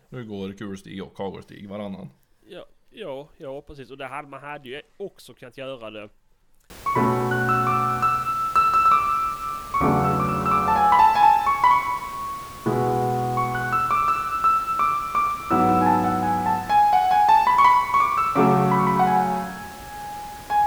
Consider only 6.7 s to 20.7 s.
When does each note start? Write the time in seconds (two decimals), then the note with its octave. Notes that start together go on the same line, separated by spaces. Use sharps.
6.86 C#6
6.95 B2 A3 C#4 B5
7.31 F#6
7.49 E6
7.67 D6
8.02 E6
8.56 E6
8.74 E6
8.85 E6
8.91 D6
9.74 C#6
9.80 E2 C#3 F#3 A3 D4 D6
10.04 E6
10.20 D6
10.29 E6
10.46 E6
10.51 D6
10.68 A5
10.76 G#5
10.92 B5
10.99 A5
11.15 G#5
11.23 A5
11.46 C#6
11.64 B5
11.71 C#6
12.66 B2 G#3 B3 E4
13.37 C#6
13.55 F#6
13.73 E6
13.91 D6
14.08 E6
14.44 E6
14.79 D6
15.15 D6
15.50 G#2 F#3 B3 E4 E6
15.69 E6
15.81 G#5
15.86 A5
16.04 F#5
16.22 G#5
16.46 A5
16.70 G#5
16.93 F#5
17.11 G#5
17.29 A5
17.47 B5
17.58 C#6
17.64 B5
17.94 C#6
18.00 D6
18.17 E6
18.35 C#3 F#3 A3 D6
18.71 B5
18.79 C#6
18.87 B5
18.99 F#5
19.07 G#5
20.50 G#5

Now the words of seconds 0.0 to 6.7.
Nu går kulstig och hagelstig varannan. Ja, ja, ja precis. Och det hade, man hade ju också kunnat göra det.